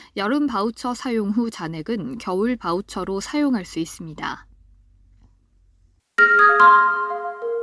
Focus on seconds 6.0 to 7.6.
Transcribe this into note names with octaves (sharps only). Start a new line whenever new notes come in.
G#4 F6 A#6
D#6 G#6
F5
C6 F6
G#4
F5
A#4